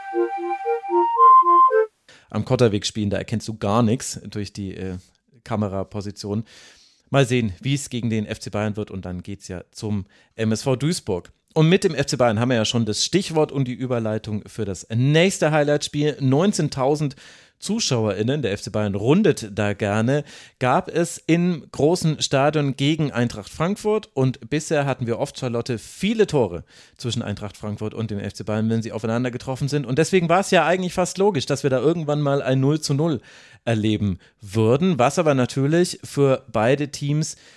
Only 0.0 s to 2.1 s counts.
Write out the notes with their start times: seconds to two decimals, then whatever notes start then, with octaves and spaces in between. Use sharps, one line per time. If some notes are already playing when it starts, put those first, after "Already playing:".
Already playing: G5
0.12 F4 A#4
0.38 F4
0.64 A#4
0.90 F4 A#5
1.16 A#4 C6
1.43 F4 C6
1.69 A4 C5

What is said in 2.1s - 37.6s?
am Kotterweg spielen, da erkennst du gar nichts durch die äh, Kameraposition. Mal sehen, wie es gegen den FC Bayern wird und dann geht es ja zum MSV Duisburg. Und mit dem FC Bayern haben wir ja schon das Stichwort und die Überleitung für das nächste Highlight-Spiel. 19.000 ZuschauerInnen, der FC Bayern rundet da gerne, gab es im großen Stadion gegen Eintracht Frankfurt und bisher hatten wir oft, Charlotte, viele Tore zwischen Eintracht Frankfurt und dem FC Bayern, wenn sie aufeinander getroffen sind. Und deswegen war es ja eigentlich fast logisch, dass wir da irgendwann mal ein 0 zu 0 erleben würden, was aber natürlich für beide Teams